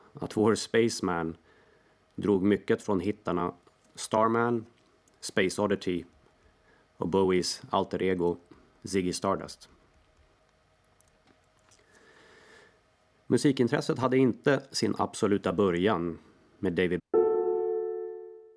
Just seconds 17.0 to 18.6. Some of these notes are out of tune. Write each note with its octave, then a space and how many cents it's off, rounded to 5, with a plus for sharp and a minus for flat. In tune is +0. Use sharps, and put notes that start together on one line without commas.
F#4 -30 A4 +0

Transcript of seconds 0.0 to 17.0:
att vår Spaceman drog mycket från hittarna Starman, Space Oddity och Bowies alter ego Ziggy Stardust. Musikintresset hade inte sin absoluta början med David